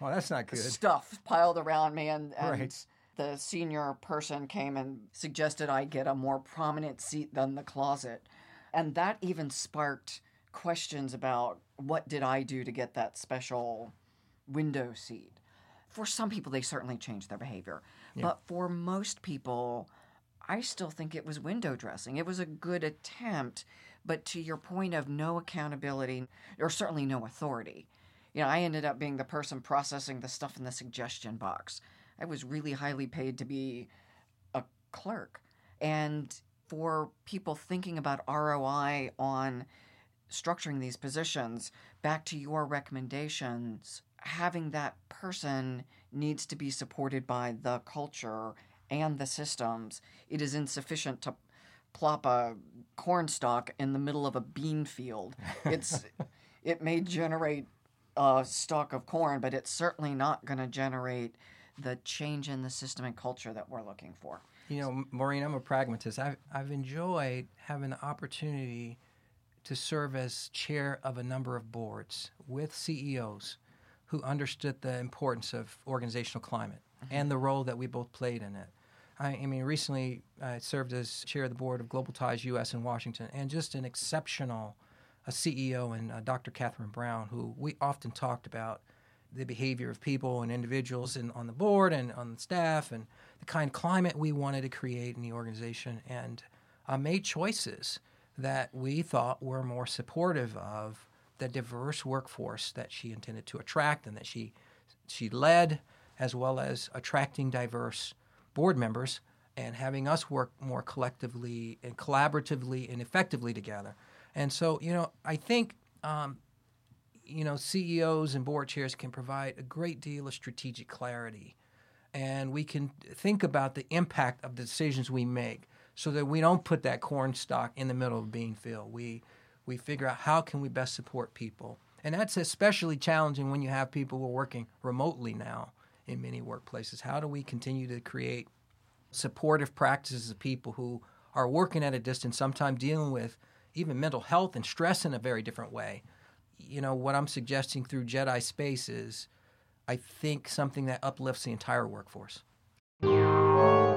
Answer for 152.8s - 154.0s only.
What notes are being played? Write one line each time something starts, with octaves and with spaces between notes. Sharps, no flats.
G#2 D#3 G4 C6
A3 C#5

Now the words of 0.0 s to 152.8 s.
well, that's not good. stuff piled around me, and, and right the senior person came and suggested I get a more prominent seat than the closet. And that even sparked questions about what did I do to get that special window seat. For some people, they certainly changed their behavior. Yeah. But for most people, I still think it was window dressing. It was a good attempt, but to your point of no accountability, or certainly no authority. You know, I ended up being the person processing the stuff in the suggestion box I was really highly paid to be a clerk. And for people thinking about ROI on structuring these positions, back to your recommendations, having that person needs to be supported by the culture and the systems. It is insufficient to plop a corn stalk in the middle of a bean field. It's it may generate a stalk of corn, but it's certainly not going to generate the change in the system and culture that we're looking for. You know, Maureen, I'm a pragmatist. I've, I've enjoyed having the opportunity to serve as chair of a number of boards with CEOs who understood the importance of organizational climate mm-hmm. and the role that we both played in it. I, I, mean, recently I served as chair of the board of Global Ties US in Washington, and just an exceptional a CEO and uh, Dr. Catherine Brown, who we often talked about the behavior of people and individuals in, on the board and on the staff and the kind of climate we wanted to create in the organization, and uh, made choices that we thought were more supportive of the diverse workforce that she intended to attract and that she she led, as well as attracting diverse board members and having us work more collectively and collaboratively and effectively together. And so, you know, I think, um, you know, CEOs and board chairs can provide a great deal of strategic clarity. And we can think about the impact of the decisions we make so that we don't put that corn stalk in the middle of bean field. We, we figure out how can we best support people. And that's especially challenging when you have people who are working remotely now in many workplaces. How do we continue to create supportive practices of people who are working at a distance, sometimes dealing with even mental health and stress in a very different way. You know, what I'm suggesting through Jedi Space is, I think, something that uplifts the entire workforce.